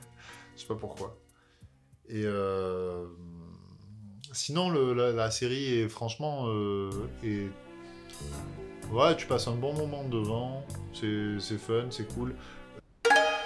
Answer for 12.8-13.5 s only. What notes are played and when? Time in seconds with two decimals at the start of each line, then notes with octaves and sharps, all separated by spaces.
13.05 A#4
13.10 G#5
13.16 D#5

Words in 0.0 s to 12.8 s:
Je sais pas pourquoi. Et euh, sinon, le- la, la série est franchement. est- Ouais, tu passes un bon moment devant, c'est fun, c'est cool.